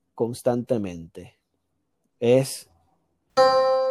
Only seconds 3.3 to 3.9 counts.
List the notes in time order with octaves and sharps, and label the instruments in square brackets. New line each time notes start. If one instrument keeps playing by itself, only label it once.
[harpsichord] C4